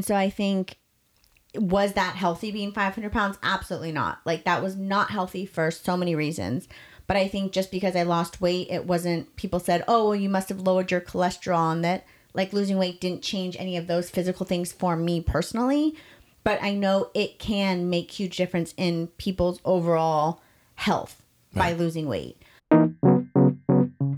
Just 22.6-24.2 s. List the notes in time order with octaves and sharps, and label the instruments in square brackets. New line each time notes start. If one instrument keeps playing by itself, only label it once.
[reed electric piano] E3 A#3 D#4
C#3 F#3 B3
C#3 F#3 B3
C#3 F#3 B3
C#3